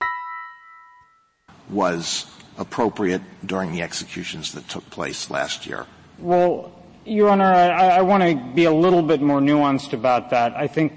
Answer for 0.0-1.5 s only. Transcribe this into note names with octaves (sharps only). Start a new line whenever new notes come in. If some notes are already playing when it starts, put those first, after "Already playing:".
B5 E6 A#6 B6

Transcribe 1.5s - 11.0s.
was appropriate during the executions that took place last year. Well, Your Honor, I, I want to be a little bit more nuanced about that. I think